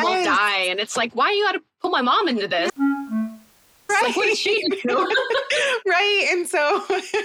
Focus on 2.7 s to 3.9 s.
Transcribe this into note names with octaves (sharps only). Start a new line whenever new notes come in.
C#4
A3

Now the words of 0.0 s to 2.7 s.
will die. And it's like, why you got to put my mom into this?